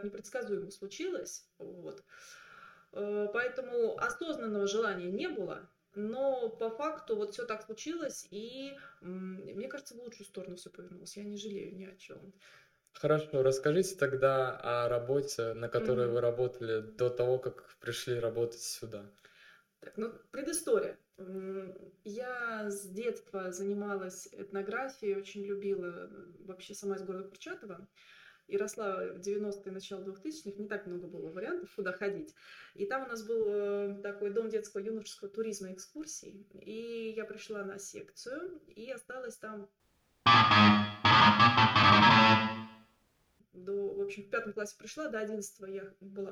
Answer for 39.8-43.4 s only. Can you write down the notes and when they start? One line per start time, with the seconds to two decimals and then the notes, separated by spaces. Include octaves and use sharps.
40.27 A#2
40.34 A2
40.51 G#2
41.05 G#2
41.12 A2
41.21 G#2
41.40 A#2
41.57 A2
41.76 G#2
41.83 G2
41.92 G#2
42.02 A#2
42.10 A2